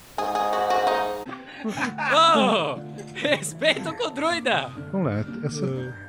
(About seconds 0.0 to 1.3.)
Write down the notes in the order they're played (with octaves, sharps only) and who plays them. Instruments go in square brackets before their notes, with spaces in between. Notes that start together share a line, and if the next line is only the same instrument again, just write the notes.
[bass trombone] G#2 [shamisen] G#4
[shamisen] G#4
F#4
F#4
D#4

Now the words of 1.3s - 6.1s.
Ô, respeita com o druida. Vamos lá, essa.